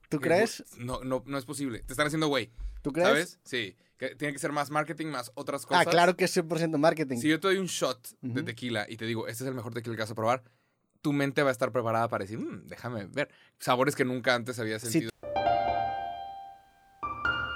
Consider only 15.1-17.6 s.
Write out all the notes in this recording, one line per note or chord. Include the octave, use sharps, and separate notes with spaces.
D5
G5
F5
G5
D6
F6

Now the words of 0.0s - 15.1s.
¿Tú que- crees? No, no, no es posible. Te están haciendo güey. ¿Tú crees? ¿Sabes? Sí. Que tiene que ser más marketing, más otras Ah, cosas. claro que es 100% marketing. Si yo te doy un shot de tequila y te digo, este es el mejor tequila que vas a probar, tu mente va a estar preparada para decir, "Mm, déjame ver. Sabores que nunca antes había Si sentido.